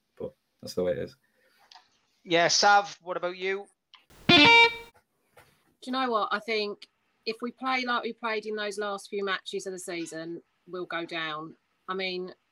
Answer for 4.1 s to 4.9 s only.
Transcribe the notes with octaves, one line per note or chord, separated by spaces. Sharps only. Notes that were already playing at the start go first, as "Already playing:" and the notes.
F4
D4
A#4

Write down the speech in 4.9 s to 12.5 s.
Do you know what? I think if we play like we played in those last few matches of the season, we'll go down. I mean,